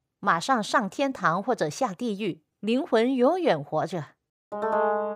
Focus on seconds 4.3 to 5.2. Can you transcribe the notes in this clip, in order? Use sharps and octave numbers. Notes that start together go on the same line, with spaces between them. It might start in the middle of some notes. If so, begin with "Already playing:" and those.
G#3
A3
G#3